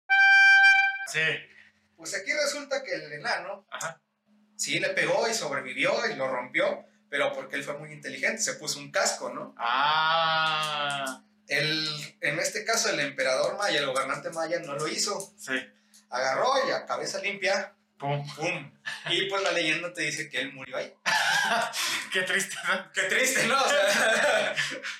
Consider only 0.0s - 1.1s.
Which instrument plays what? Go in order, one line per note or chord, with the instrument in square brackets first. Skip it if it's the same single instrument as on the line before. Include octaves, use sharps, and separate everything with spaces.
[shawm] G5